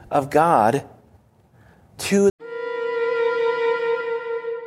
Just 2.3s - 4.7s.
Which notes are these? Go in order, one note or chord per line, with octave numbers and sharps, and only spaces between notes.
A#4 B4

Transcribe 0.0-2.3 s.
of God to